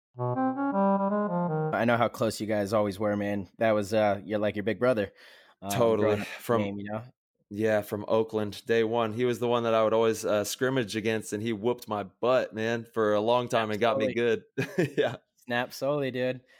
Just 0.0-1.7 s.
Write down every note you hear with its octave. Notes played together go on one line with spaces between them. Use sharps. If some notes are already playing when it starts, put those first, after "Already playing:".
B2
C4
C#4
G3
G3
G#3
F3
D#3